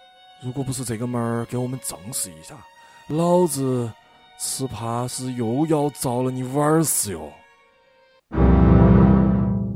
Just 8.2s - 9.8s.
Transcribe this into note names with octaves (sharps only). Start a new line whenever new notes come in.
C2 F2 A#2 E3 G3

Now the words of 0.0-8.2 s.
如果不是这个门儿给我们证实一下，老子只怕是又要遭了你玩死哟。